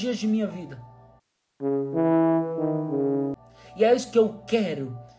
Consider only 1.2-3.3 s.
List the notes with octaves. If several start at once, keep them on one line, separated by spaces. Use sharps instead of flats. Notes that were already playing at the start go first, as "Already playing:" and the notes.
C#3
E3
D#3
C#3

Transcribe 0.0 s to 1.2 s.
dias de minha vida.